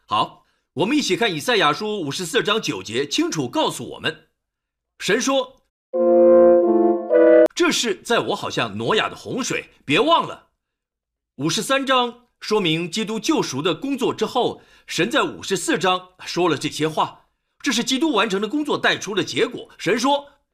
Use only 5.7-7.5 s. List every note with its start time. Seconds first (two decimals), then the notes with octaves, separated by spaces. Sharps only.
5.94 A#3 F4 C5
6.63 A3 E4 F4
7.10 E4 B4 D5 D#5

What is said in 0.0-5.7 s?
好，我们一起看以赛亚书五十四章九节，清楚告诉我们，神说。